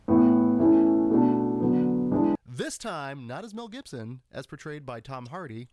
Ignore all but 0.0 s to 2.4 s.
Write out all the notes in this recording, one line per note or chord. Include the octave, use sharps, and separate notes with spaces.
A2 E3 B3 E4
E3 A3 C#4 E4
B2 A3 D4
D3 F#3 B3
E3 G#3 D4